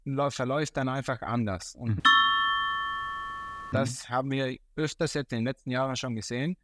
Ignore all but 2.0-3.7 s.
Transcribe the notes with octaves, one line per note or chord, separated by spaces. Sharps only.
C#6 E6 A6 G7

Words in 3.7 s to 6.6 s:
das haben wir öfters jetzt in den letzten Jahren schon gesehen.